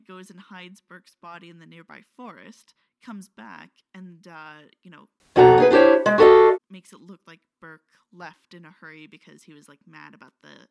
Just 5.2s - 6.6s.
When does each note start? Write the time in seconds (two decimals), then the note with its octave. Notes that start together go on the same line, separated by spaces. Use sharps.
5.36 F2 B2 F#4 A4 G#5 A#5
5.58 D#4 G#4 B4
5.71 D4 E4 G4 C5 C#5
6.06 G#3
6.18 F#4 G4 A4 D#5 F5